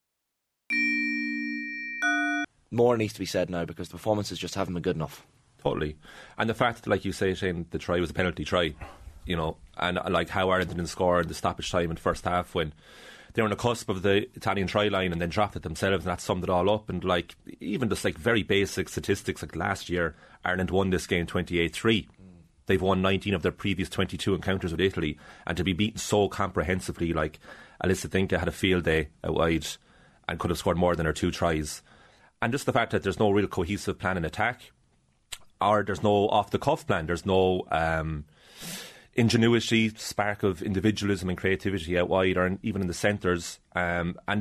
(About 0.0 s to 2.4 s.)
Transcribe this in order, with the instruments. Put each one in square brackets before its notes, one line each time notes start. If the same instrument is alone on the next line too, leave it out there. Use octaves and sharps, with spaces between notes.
[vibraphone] A#3 D4 [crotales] A#6 D7
[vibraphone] D4 F5 D#6 [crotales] F#6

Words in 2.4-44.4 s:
more needs to be said now because the performances just haven't been good enough. Totally. And the fact that, like you say, Shane, the try was a penalty try, you know, and uh, like how Ireland didn't score in the stoppage time in the first half when they were on the cusp of the Italian try line and then it themselves, and that summed it all up. And like even just like very basic statistics, like last year, Ireland won this game 28 3. They've won 19 of their previous 22 encounters with Italy, and to be beaten so comprehensively, like Alyssa D'Incà had a field day out wide and could have scored more than her two tries. And just the fact that there's no real cohesive plan in attack, or there's no off the cuff plan, there's no um, ingenuity, spark of individualism and creativity out wide, or even in the centres, um, and